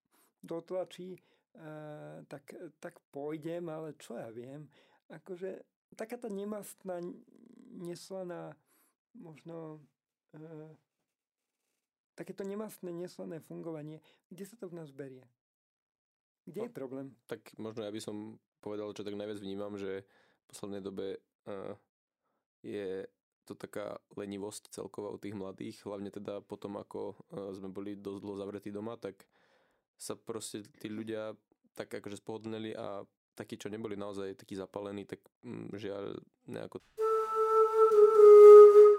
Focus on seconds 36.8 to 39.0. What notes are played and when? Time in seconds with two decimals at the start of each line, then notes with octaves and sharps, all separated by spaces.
36.99 A4
37.92 G#4
38.04 A4
38.15 G#4